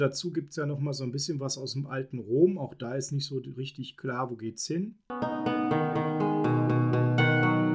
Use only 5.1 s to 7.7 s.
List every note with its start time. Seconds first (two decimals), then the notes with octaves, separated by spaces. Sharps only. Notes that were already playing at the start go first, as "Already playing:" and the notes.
Already playing: B3 C#4
5.22 D#4
5.46 B3
5.71 D#3
5.95 D#3
6.20 G#3
6.44 B2
6.69 B2
6.93 B2
7.18 D#3 F#5
7.43 F#3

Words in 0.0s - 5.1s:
Dazu gibt es ja noch mal so ein bisschen was aus dem alten Rom. Auch da ist nicht so richtig klar, wo geht's hin.